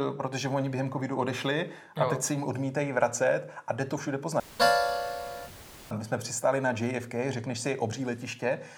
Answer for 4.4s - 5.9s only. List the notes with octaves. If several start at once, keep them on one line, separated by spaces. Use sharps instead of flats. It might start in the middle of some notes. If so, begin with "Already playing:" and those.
B4 C#5 D5 F5 A5 B5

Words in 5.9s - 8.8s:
My jsme přistáli na JFK, řekneš si obří letiště,